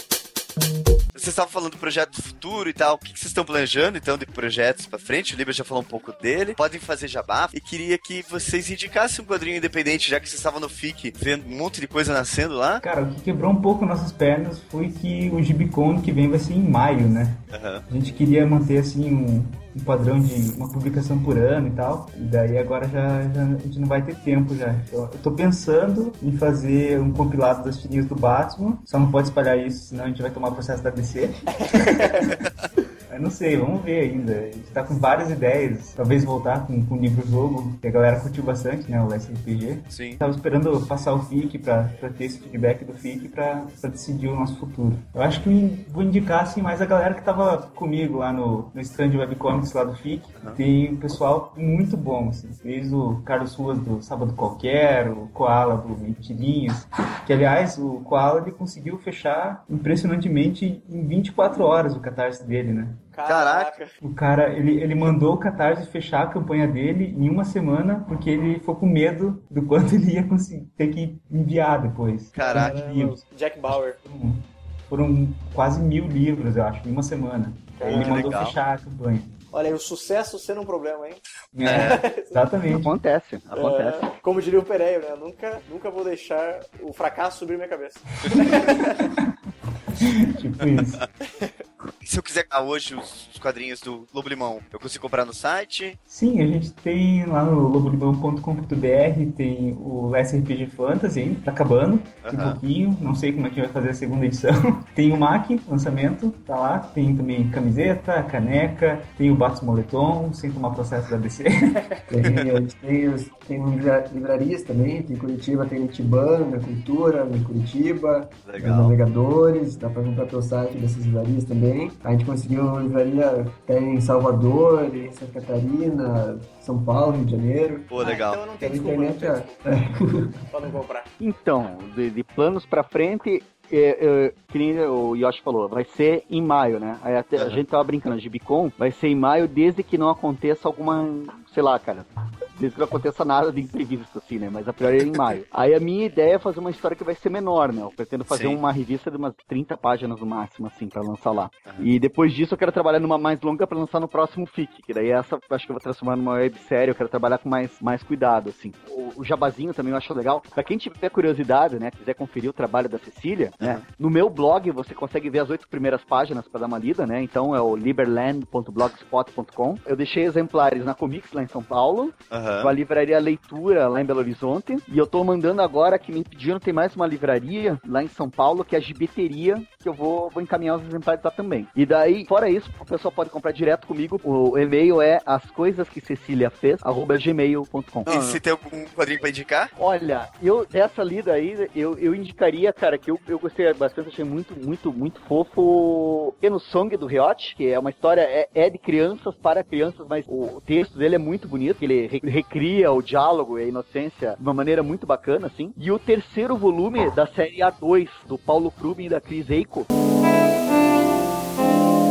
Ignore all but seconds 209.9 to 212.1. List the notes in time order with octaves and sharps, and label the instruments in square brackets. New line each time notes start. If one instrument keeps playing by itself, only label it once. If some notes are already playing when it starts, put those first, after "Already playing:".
Already playing: [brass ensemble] D3 G#3 B3
[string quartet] E4
[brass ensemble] C2 C3 F3 [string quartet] D4
[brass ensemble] E3 G#3 D4 F4 [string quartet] C4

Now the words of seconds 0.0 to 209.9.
Vocês estavam falando do projeto futuro e tal. O que vocês estão planejando, então, de projetos pra frente? O Liber já falou um pouco dele. Podem fazer jabá. E queria que vocês indicassem um quadrinho independente, já que vocês estavam no FIC vendo um monte de coisa nascendo lá. Cara, o que quebrou um pouco nossas pernas foi que o Gibicon que vem vai ser em maio, né? Aham. A gente queria manter assim um, um padrão de uma publicação por ano e tal. E daí agora já, já a gente não vai ter tempo já. Eu, eu tô pensando em fazer um compilado das tirinhas do Batman. Só não pode espalhar isso, senão a gente vai tomar processo da DC. Eu não sei, vamos ver ainda. A gente tá com várias ideias. Talvez voltar com, com o livro-jogo, que a galera curtiu bastante, né? O SRPG. Sim. Tava esperando passar o FIC pra, pra ter esse feedback do FIC pra, pra decidir o nosso futuro. Eu acho que vou indicar, assim, mais a galera que tava comigo lá no, no stand webcomics lá do FIC. Tem um pessoal muito bom, assim. Desde o Carlos Ruas do Sábado Qualquer, o Koala do Mentirinhas. Que, aliás, o Koala ele conseguiu fechar impressionantemente em 24 horas o catarse dele, né? Caraca. O cara, ele, ele mandou o Catarse fechar a campanha dele em uma semana, porque ele ficou com medo do quanto ele ia conseguir ter que enviar depois. Caraca. Jack Bauer. Foram, foram quase mil livros, eu acho, em uma semana. Ele mandou legal. fechar a campanha. Olha aí, o sucesso sendo um problema, hein? É, exatamente. Acontece, acontece. É, como diria o Pereio, né? Nunca, nunca vou deixar o fracasso subir minha cabeça. tipo isso. Se eu quiser ah, hoje os, os quadrinhos do Lobo Limão, eu consigo comprar no site? Sim, a gente tem lá no lobolimão.com.br tem o SRPG Fantasy, hein? Tá acabando, tem um Aham. pouquinho, não sei como é que vai fazer a segunda edição. tem o MAC, lançamento, tá lá. Tem também camiseta, caneca, tem o Batos Moletom, sem tomar processo da DC. Tem, tem, os- tem livra- livrarias também, tem Curitiba, tem Itibana, Cultura, em Curitiba, Legal. os navegadores, dá pra comprar pelo site dessas livrarias também. A gente conseguiu livraria até em Salvador, em Santa Catarina, São Paulo, Rio de Janeiro. Pô, legal. Então eu não Pela desculpa, não internet, ó. desculpa pra não comprar. Então, de, de planos pra frente, é, é, que nem o Yoshi falou, vai ser em maio, né? Aí até, a Aham. gente tava brincando, a Gibicon vai ser em maio desde que não aconteça alguma, sei lá, cara, desde que não aconteça nada de imprevisto, assim, né? Mas a priori é em maio. Aí a minha ideia é fazer uma história que vai ser menor, né? Eu pretendo fazer Sim. uma revista de umas 30 páginas no máximo, assim, pra lançar lá. E depois disso eu quero trabalhar numa mais longa pra lançar no próximo FIC, que daí essa eu acho que eu vou transformar numa websérie, eu quero trabalhar com mais, mais cuidado, assim. O, o jabazinho também eu acho legal. Pra quem tiver curiosidade, né, quiser conferir o trabalho da Cecília, né, no meu blog você consegue ver as oito primeiras páginas pra dar uma lida, né, então é o liberland.blogspot.com. Eu deixei exemplares na Comics lá em São Paulo, com a livraria Leitura lá em Belo Horizonte. E eu tô mandando agora que me pediram, tem mais uma livraria lá em São Paulo, que é a Gibiteria, que eu vou, vou encaminhar os exemplares lá também. E daí, fora isso, o pessoal pode comprar direto comigo. O e-mail é as coisas que Cecília fez, arroba gmail.com. E se tem algum quadrinho pra indicar? Olha, eu, essa lida aí, eu, eu indicaria, cara, que eu, eu gostei bastante, achei muito, muito, muito fofo. Pequeno Song do Riot, que é uma história, é, é de crianças para crianças, mas o, texto dele é muito bonito, ele re- recria o diálogo e a inocência de uma maneira muito bacana, assim. E o terceiro volume da série A2, do Paulo Krubin e da Chris Eiko,